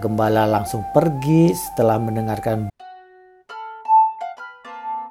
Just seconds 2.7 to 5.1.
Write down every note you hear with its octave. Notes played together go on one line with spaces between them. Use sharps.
F#4
A4 B5 F6
A5
F5 F#5
B4 B5 F6
A#3 C4 B4 A5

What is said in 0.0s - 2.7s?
gembala langsung pergi setelah mendengarkan